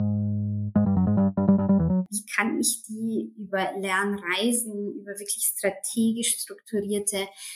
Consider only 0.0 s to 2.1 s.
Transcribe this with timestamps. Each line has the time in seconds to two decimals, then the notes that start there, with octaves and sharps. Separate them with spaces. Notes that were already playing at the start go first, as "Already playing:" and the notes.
Already playing: G#2 G#3
0.76 G#2 G#3
0.86 G2 G3
0.96 F#2 F#3
1.07 G#2 G#3
1.17 G2 G3
1.37 G2 G3
1.48 G2 G3
1.58 G2 G3
1.69 G2 G3
1.79 E2 E3
1.90 F#3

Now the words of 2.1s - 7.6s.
Wie kann ich die über Lernreisen, über wirklich strategisch strukturierte